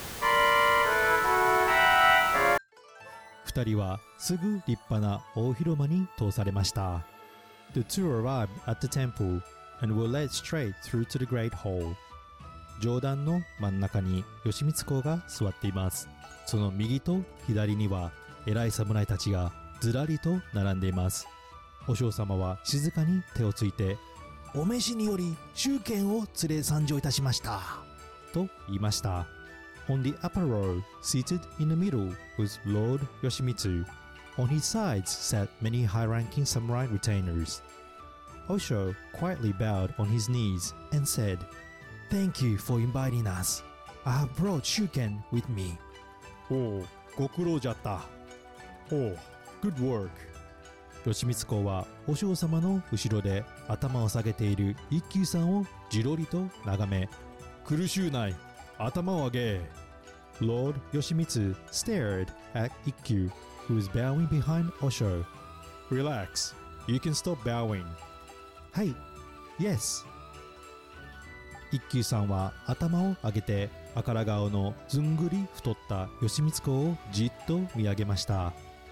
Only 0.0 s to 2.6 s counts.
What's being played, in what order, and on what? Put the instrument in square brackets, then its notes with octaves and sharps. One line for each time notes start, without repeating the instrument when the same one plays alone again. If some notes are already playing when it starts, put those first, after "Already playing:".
[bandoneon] A#4 D5 B5 C6 D6
E4 A4 B4
E4 F#4 A4
E5 F#5 G5 A#5 B5 E6
C#3 F3 C#5 D5 F5